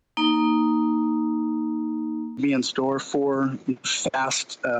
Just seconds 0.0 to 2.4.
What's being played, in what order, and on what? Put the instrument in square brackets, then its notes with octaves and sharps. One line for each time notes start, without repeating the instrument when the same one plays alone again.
[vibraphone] A#3 D#4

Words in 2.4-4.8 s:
be in store for. Fast, uh,